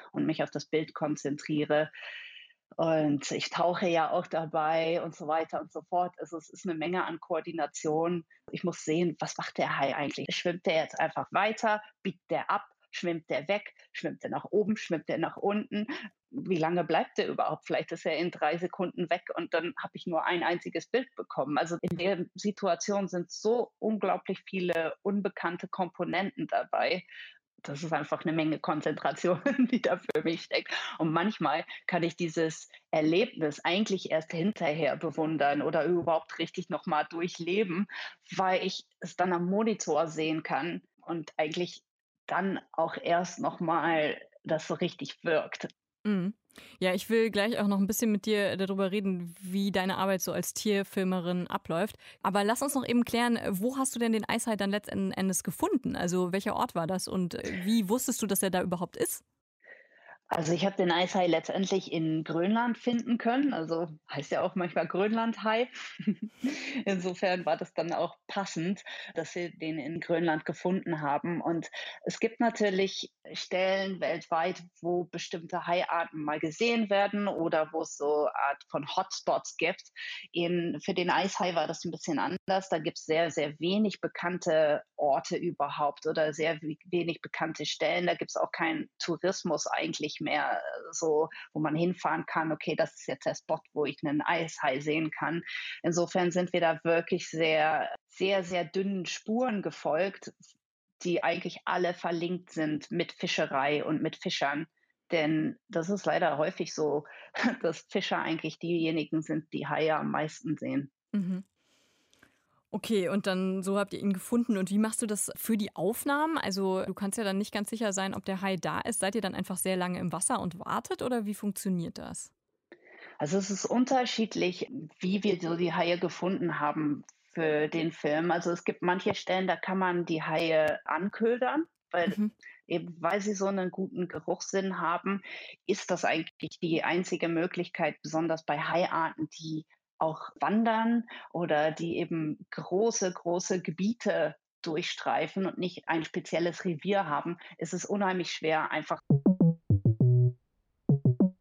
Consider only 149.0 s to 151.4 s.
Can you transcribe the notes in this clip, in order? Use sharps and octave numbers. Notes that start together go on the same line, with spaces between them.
C#3
F#3
E3
G2
A2
B2
C#3
B2
F#3